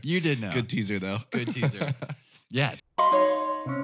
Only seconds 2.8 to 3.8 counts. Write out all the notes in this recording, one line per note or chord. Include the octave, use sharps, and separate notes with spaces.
D#5 F5 B5 C6
D#4 C#5
C3 C#4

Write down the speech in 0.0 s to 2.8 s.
you did know. Good teaser though. Good teaser. Yeah.